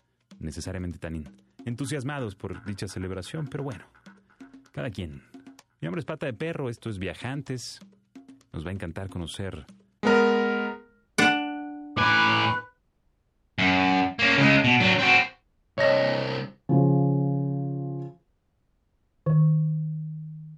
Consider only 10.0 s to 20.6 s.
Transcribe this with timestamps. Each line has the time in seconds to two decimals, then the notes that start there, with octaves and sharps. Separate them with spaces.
10.03 G#3 B3 A#4
11.18 D4 F#5
11.97 A2 B4 G#5 D6
13.59 F#2
14.19 A#3 C#4
14.38 C#3 G#3
14.64 B2
14.80 F#3 D4
14.99 C4 F#4
15.78 C2 D4 C#5 D#5 A#6
16.69 C#3 F3
19.26 D#3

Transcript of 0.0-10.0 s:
necesariamente tan entusiasmados por dicha celebración, pero bueno, cada quien. Mi nombre es Pata de Perro, esto es Viajantes. Nos va a encantar conocer